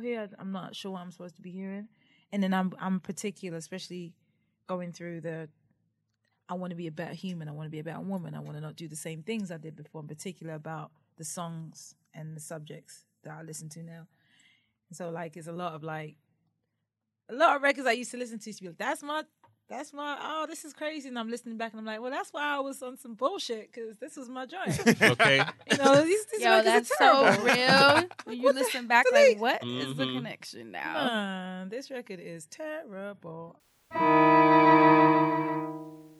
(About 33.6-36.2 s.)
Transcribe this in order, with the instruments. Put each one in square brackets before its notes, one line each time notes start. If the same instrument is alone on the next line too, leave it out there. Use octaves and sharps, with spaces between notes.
[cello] D#3 E4